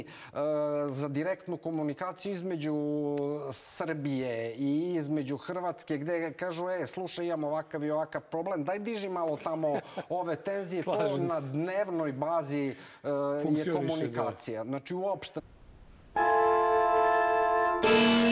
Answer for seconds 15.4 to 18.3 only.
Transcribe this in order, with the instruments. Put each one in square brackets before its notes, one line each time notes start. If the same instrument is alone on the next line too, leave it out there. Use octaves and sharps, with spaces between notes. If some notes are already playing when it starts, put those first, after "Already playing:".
[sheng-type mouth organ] E4 F4 A5 [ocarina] A4 [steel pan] G#5
[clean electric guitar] A#3 E4 [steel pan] A4 D#5